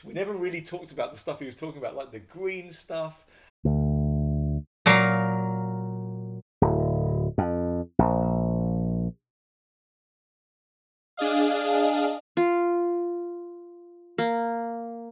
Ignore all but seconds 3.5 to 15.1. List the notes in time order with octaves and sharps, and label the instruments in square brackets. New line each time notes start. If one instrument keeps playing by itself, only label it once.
[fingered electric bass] D2
[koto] A#2 F#3 A#4 F5
[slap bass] D1
F2
A#1
[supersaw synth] D4 G#4 D#5 F5
[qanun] F4
A#3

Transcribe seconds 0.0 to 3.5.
We never really talked about the stuff he was talking about, like the green stuff